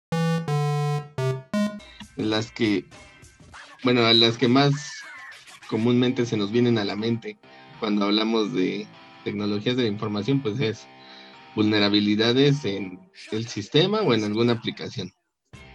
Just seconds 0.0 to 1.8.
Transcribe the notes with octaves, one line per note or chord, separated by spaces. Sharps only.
E3
D3
C3
G#3